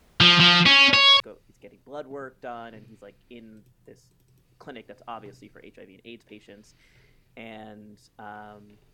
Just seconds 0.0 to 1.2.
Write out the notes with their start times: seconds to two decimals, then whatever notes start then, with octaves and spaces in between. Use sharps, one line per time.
0.21 F3
0.40 F3
0.66 C#4
0.94 C#5